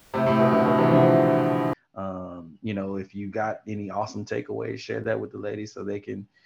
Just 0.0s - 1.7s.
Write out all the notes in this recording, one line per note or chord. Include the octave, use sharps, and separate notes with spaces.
A2 C3
A2 C3
B2
B2 D3
B2 D3
C3 E3
D3 F3